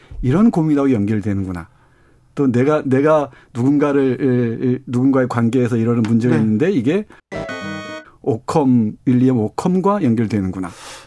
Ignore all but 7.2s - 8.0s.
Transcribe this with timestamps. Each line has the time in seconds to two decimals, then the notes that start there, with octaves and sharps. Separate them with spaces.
7.32 A1 D#3 G3 C#5 E5 F5 B6
7.49 C4 A4 D#5 C#6 F#6
7.61 G2 D#3
7.85 A#3 D#4